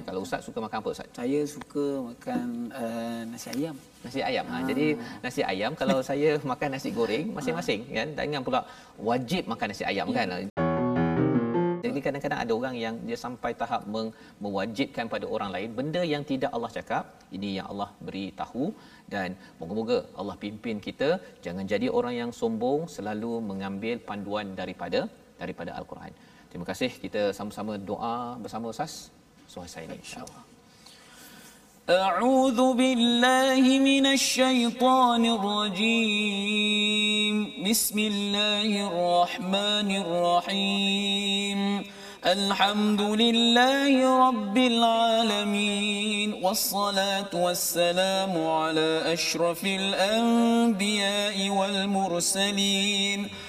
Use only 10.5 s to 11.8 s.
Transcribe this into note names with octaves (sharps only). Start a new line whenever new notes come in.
E2 C#5
B2
E2
C3 D#3
A#2
F3